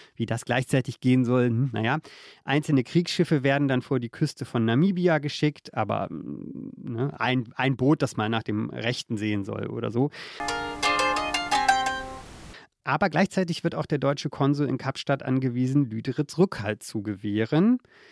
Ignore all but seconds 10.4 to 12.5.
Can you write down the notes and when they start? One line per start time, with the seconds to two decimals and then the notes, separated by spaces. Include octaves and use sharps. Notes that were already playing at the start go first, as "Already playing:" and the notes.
Already playing: D4 F4 G#4
10.48 A#4
10.83 D4 F4 G#4 C5
10.99 C5
11.16 D#5
11.34 F5
11.51 C4 D#4 G4 G#5
11.68 G5
11.86 G5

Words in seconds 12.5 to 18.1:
Aber gleichzeitig wird auch der deutsche Konsul in Kapstadt angewiesen, Lüderitz Rückhalt zu gewähren